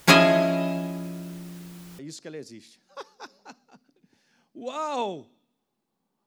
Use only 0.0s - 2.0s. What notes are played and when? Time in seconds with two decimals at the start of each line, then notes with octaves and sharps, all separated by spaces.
0.07 F3 C#4 E4 G#4 D#5 G#5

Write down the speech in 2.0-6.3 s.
isso que ela existe. Uau!